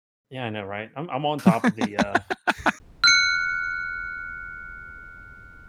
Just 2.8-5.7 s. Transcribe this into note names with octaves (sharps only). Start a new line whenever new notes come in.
F6 F#6 C#7